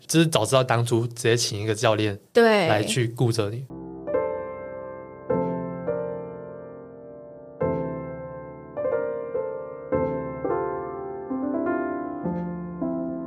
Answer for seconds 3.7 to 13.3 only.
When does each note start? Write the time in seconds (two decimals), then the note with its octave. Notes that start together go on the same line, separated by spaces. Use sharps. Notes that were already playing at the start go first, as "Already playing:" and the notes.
Already playing: C2 C3 F3
4.07 D5
4.14 A4 C5
5.29 D2 C3 F3 A4 C5
5.87 A#4 D5
7.60 D2 C3 E3 A4 C5
8.77 D5
8.84 C5
8.92 A#4 D5
9.34 A4 C5
9.92 D2 C3 E3 A4 C5
10.44 G4
10.49 F4 A4
11.30 C4
11.42 D4
11.54 E4
11.65 D4 F4
12.23 D2 D3 F3
12.81 C4 E4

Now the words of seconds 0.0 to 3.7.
就是早知道当初直接请一个教练，对，来去顾着你。